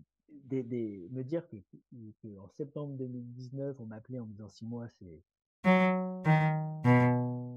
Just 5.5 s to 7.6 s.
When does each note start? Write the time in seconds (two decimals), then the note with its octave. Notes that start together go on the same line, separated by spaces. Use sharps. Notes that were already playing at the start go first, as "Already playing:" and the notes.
5.65 F#3
6.25 D#3
6.85 B2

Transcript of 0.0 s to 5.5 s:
des, des, me dire que, que, en septembre 2019, on m'appelait en me disant six mois, c'est